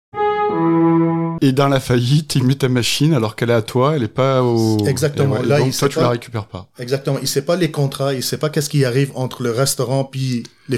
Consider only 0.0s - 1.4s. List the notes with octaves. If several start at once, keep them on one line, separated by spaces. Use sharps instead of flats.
G#4
E3